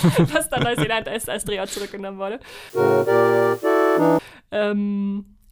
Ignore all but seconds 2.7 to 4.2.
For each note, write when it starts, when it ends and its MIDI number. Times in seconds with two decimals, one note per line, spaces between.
2.76 3.01 45
2.76 3.01 49
2.76 3.01 66
2.76 3.01 70
3.07 3.53 46
3.07 3.53 67
3.07 3.53 70
3.07 3.53 74
3.64 3.97 64
3.64 3.97 66
3.64 3.97 69
3.64 3.97 74
3.97 4.17 52
3.97 4.17 62
3.97 4.17 63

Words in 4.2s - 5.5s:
Ähm,